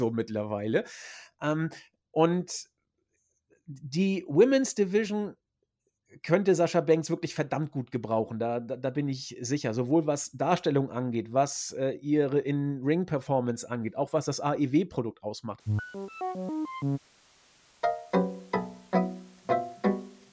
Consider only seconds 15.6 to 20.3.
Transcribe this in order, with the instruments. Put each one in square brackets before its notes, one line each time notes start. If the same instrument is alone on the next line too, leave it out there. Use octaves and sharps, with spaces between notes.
[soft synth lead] G#2
F#6
G3
E6
F#4
F#3
D#4
C6
C#3
[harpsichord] A#4 D#5 F5
F#3 C4 C#4 G4 B4 C5
B1 G#4 A4 B5
F#3 B3 E4 D#6
B2 F4 C5 E5
G3 G#3 B3 F#4